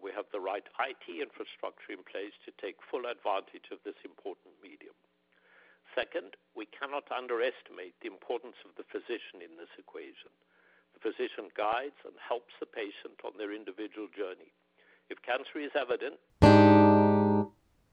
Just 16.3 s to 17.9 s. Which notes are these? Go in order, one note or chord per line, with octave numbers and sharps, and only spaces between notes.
G#2 D4 D#4 G4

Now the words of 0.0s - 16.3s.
we have the right IT infrastructure in place to take full advantage of this important medium. Second, we cannot underestimate the importance of the physician in this equation. The physician guides and helps the patient on their individual journey. If cancer is evident,